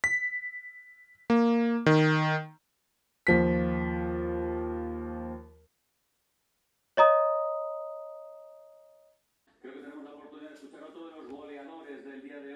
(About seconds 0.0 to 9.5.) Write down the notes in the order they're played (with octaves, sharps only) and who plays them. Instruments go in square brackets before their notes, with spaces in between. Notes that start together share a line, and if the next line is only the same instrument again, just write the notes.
[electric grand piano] B6
A#3
D#3
[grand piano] D#2 F3 B6
[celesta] C#5 D#5 A#5 D#6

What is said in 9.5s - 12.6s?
Creo que tenemos la oportunidad de escuchar a otro de los goleadores del día de